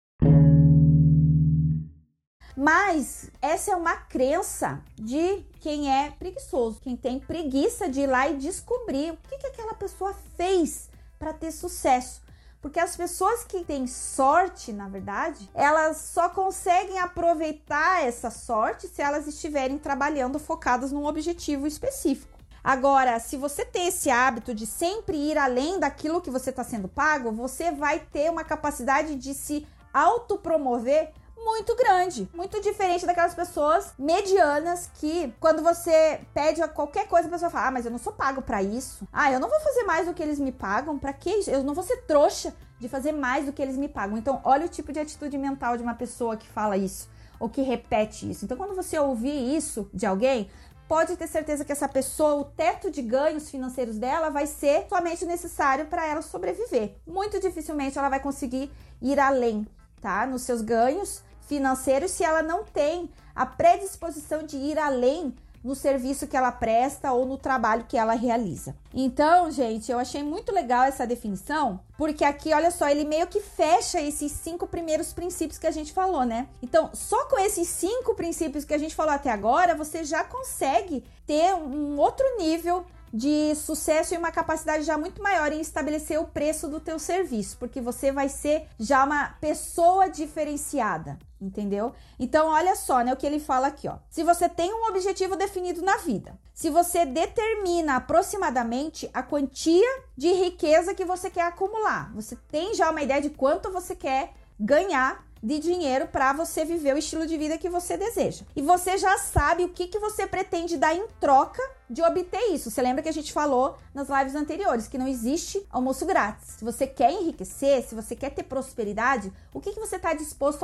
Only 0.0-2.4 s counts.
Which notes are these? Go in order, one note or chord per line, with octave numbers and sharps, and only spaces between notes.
D#2 C#3